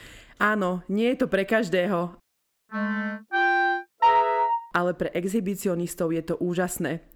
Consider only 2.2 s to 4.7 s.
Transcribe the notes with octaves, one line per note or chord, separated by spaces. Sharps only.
G#3 A3
F4 G5
G#4 B4 E5 A#5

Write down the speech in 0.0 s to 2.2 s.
Áno, nie je to pre každého,